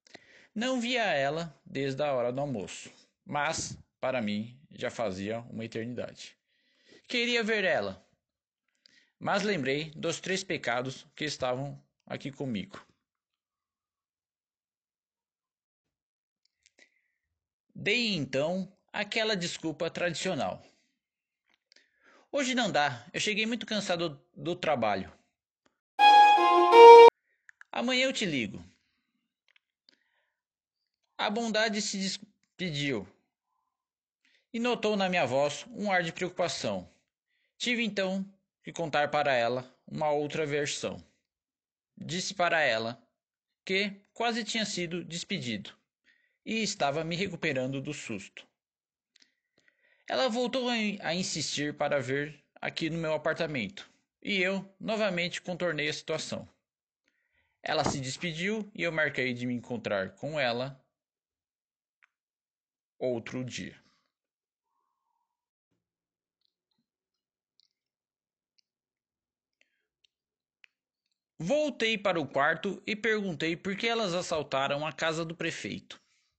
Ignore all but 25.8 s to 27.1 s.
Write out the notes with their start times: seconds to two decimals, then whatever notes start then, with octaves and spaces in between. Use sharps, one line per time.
26.01 G#5
26.39 F4
26.72 A#4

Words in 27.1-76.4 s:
Amanhã eu te ligo. A bondade se despediu e notou na minha voz um ar de preocupação. Tive então que contar para ela uma outra versão. disse para ela que quase tinha sido despedido e estava me recuperando do susto. Ela voltou a insistir para ver aqui no meu apartamento e eu novamente contornei a situação. Ela se despediu e eu marquei de me encontrar com ela outro dia. Voltei para o quarto e perguntei por que elas assaltaram a casa do prefeito.